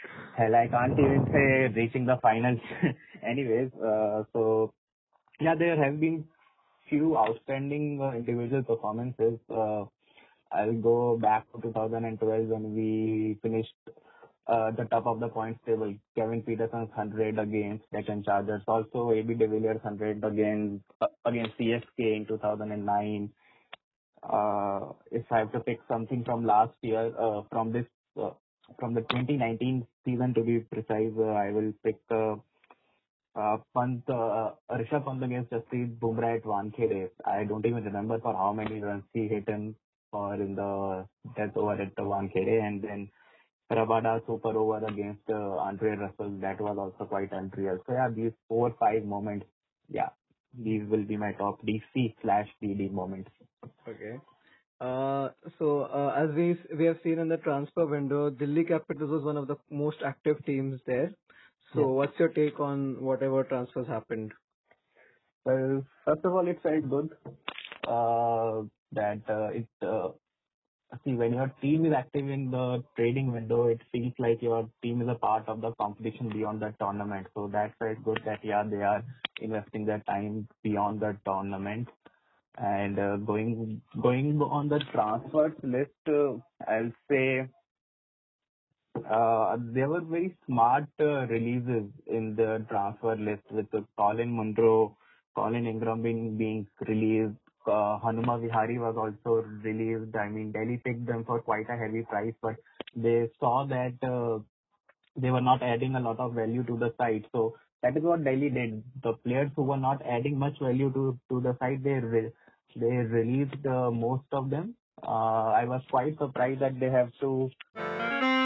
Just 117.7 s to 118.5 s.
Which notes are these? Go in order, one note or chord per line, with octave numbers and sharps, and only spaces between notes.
G2 D3 F3 A3
A#3
C#4
C4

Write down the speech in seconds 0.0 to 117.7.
Hell, I can't even say reaching the finals. Anyways, uh, so yeah, there have been few outstanding uh, individual performances. Uh, I'll go back to 2012 when we finished the top of the points table. Kevin Pietersen's 100 against Deccan Chargers. Also, AB de Villiers 100 against uh, against CSK in 2009. Uh, if I have to pick something from last year, uh, from this uh, from the 2019 season to be precise, uh, I will pick uh, uh, uh, Rishabh Pant against Jasprit Bumrah at Wankhede. I don't even remember for how many runs he hit him for in the death over at Wankhede, and then Rabada super over against uh, Andre Russell. That was also quite unreal. So yeah, these four, five moments, yeah, these will be my top DC slash DD moments. Okay. Uh, so uh, as we we have seen in the transfer window, Delhi Capitals was one of the most active teams there. So Yeah. what's your take on whatever transfers happened? Well, first of all, it felt good uh, that uh, it uh, See, when your team is active in the trading window, it feels like your team is a part of the competition beyond the tournament. So that felt good that, yeah, they are investing their time beyond the tournament. And uh, going going on the transfers list, uh, I'll say uh, there were very smart uh, releases in the transfer list with Colin Munro, Colin Ingram being being released. Hanuma Vihari was also released. I mean, Delhi picked them for quite a heavy price, but they saw that uh, they were not adding a lot of value to the site. So that is what Delhi did. The players who were not adding much value to the site, they they released uh, most of them. Uh, I was quite surprised that they have to